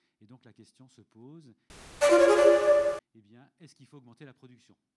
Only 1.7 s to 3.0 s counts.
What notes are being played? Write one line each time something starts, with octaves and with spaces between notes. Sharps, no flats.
D5
F4
C#5
G#4
D5